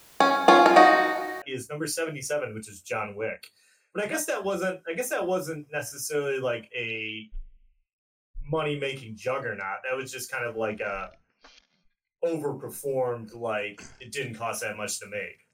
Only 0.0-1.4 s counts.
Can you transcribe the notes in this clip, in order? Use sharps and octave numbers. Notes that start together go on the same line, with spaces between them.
C#4
C#4 F4
F4
D#4 F#4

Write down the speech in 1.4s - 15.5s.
is number 77, which is John Wick. But I guess that wasn't I guess that wasn't necessarily like a money making juggernaut. That was just kind of like a overperformed, like it didn't cost that much to make.